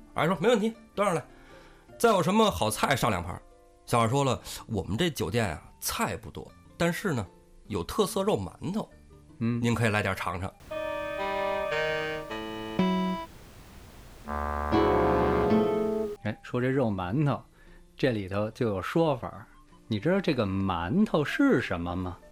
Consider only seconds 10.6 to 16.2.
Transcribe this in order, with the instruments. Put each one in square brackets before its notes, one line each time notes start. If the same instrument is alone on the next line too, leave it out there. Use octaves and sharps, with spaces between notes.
[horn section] D#4 D5
[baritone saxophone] G3
D#3
A2
[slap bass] F#3 [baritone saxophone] E4
[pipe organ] D2
[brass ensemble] B1 F3 [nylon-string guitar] D4 E4 F#4 [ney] G#4
[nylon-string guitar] A3 A4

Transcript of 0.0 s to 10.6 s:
哎，说没问题，端上来。再有什么好菜上两盘。小二说了，我们这酒店啊，菜不多，但是呢。有特色肉馒头，嗯，您可以来点尝尝。